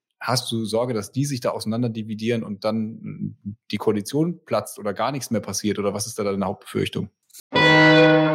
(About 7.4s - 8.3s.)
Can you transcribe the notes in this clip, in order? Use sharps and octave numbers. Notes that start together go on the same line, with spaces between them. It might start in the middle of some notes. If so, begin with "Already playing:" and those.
D#3 B4